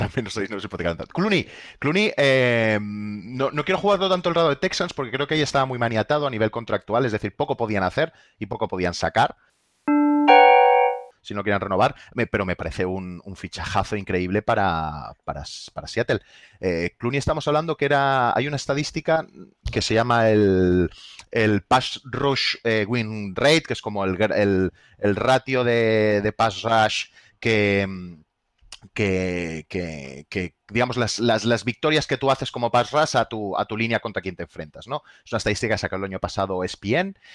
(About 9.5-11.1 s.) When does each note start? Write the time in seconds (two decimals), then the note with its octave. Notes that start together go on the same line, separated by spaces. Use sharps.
9.88 D4
10.28 B4 C#5 F#5 G5 A#5